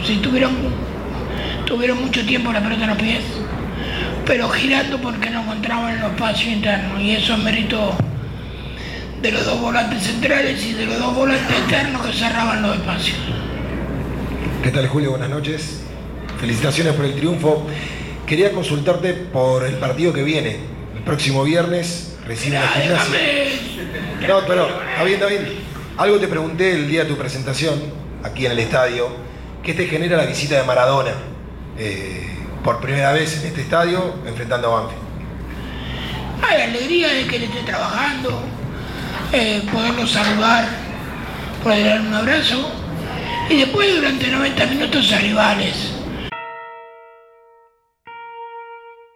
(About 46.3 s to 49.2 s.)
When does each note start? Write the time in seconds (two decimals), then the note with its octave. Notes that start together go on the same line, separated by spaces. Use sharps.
46.32 A#4 E5
48.07 A#4